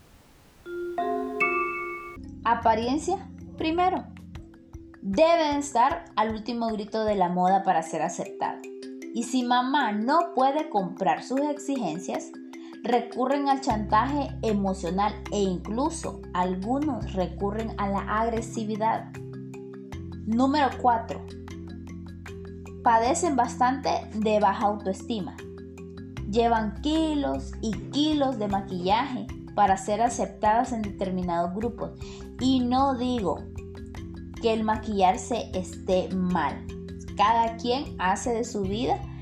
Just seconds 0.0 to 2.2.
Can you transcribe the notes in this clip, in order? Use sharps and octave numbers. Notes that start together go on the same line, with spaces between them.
F4
C4 F#4 G#4 F5
F4 D6 C#7 E7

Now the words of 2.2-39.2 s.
Apariencia primero. Deben estar al último grito de la moda para ser aceptado. Y si mamá no puede comprar sus exigencias, recurren al chantaje emocional e incluso algunos recurren a la agresividad. Número 4 padecen bastante de baja autoestima. Llevan kilos y kilos de maquillaje para ser aceptadas en determinados grupos. Y no digo que el maquillarse esté mal. Cada quien hace de su vida